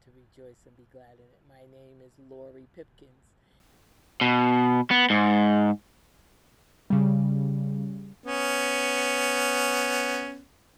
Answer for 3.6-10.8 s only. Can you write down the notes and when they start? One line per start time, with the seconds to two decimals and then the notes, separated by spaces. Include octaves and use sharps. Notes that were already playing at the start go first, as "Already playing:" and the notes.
4.21 B2
4.91 B3
5.10 G#2
6.90 C#3 G3
8.24 B3 C#4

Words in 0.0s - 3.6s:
to rejoice and be glad in it. My name is Lori Pipkins.